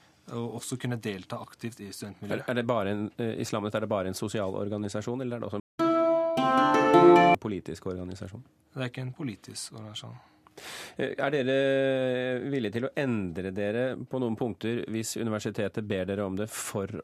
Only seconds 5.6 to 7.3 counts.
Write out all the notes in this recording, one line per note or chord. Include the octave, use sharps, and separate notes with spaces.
E4
C4
D4
A4
F3
D5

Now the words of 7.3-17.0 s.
en politisk organisasjon? Det er ikke en politisk organisasjon. Eh, er dere villige til å endre dere på noen punkter hvis universitetet ber dere om det for